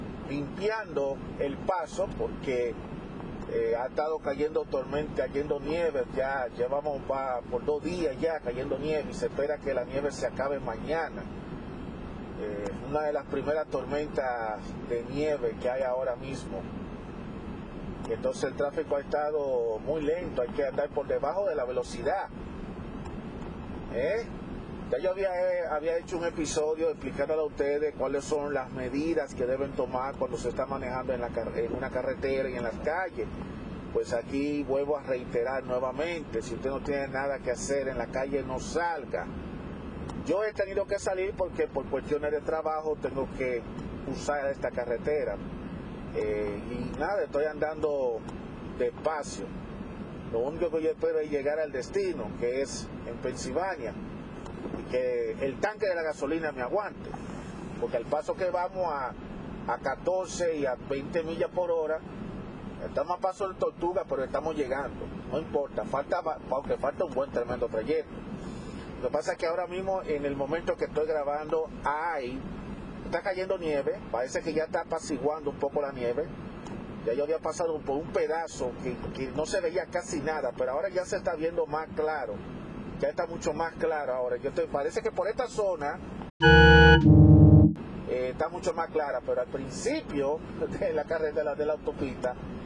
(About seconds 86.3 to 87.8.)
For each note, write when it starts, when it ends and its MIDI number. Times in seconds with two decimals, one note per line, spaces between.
86.43 86.94 38
86.43 86.94 52
86.43 86.94 70
86.43 86.94 80
86.43 86.94 90
87.03 87.62 40
87.03 87.62 44
87.03 87.62 50
87.03 87.62 51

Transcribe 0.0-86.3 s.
limpiando el paso porque eh, ha estado cayendo tormenta, cayendo nieve, ya llevamos por dos días ya cayendo nieve y se espera que la nieve se acabe mañana. Eh, una de las primeras tormentas de nieve que hay ahora mismo. Entonces el tráfico ha estado muy lento, hay que andar por debajo de la velocidad. ¿Eh? Ya yo había, había hecho un episodio explicándole a ustedes cuáles son las medidas que deben tomar cuando se está manejando en, la, en una carretera y en las calles. Pues aquí vuelvo a reiterar nuevamente, si usted no tiene nada que hacer en la calle, no salga. Yo he tenido que salir porque por cuestiones de trabajo tengo que usar esta carretera. Eh, y nada, estoy andando despacio. Lo único que yo espero es llegar al destino, que es en Pensilvania que el tanque de la gasolina me aguante, porque al paso que vamos a, a 14 y a 20 millas por hora, estamos a paso de tortuga, pero estamos llegando, no importa, falta, aunque falta un buen tremendo trayecto. Lo que pasa es que ahora mismo, en el momento que estoy grabando, hay, está cayendo nieve, parece que ya está apaciguando un poco la nieve, ya yo había pasado por un pedazo que, que no se veía casi nada, pero ahora ya se está viendo más claro. Ya está mucho más clara ahora. Yo te, parece que por esta zona